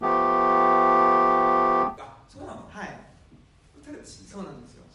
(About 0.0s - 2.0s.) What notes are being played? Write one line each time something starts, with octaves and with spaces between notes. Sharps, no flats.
F3 A3 B3 G4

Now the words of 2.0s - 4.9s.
あそうなの？はいたれて死んだそうなんですよ。